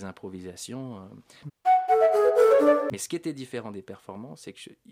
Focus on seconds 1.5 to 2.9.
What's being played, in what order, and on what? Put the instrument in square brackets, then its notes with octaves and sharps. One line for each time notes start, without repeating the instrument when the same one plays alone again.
[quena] F#5
[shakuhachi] A4 [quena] F#5
[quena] E5
[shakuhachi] G#4
[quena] B4
[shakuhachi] A4 [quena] B4
[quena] C#5
[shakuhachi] D4
[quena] D5